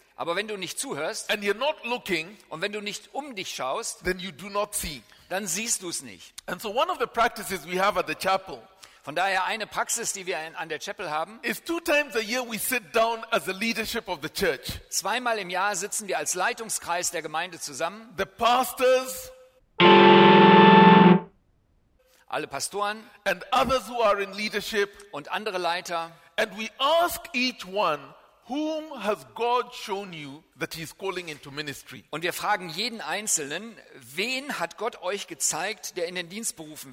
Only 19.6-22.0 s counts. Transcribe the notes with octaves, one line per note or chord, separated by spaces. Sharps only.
F3 G3 A4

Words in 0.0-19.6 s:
Aber wenn du nicht zuhörst and you're not looking, und wenn du nicht um dich schaust, then you do not see. dann siehst du es nicht. And so one of the practices we have at the chapel Von daher eine Praxis, die wir an der Chapel haben. is two times a year we sit down as the leadership of the church. Zweimal im Jahr sitzen wir als Leitungskreis der Gemeinde zusammen, The pastors